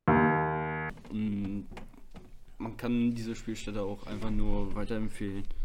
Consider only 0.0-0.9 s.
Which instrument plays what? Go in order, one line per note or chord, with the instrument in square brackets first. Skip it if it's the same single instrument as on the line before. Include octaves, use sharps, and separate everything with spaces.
[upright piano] D#2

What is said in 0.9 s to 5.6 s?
und man kann diese Spielstätte auch einfach nur weiterempfehlen.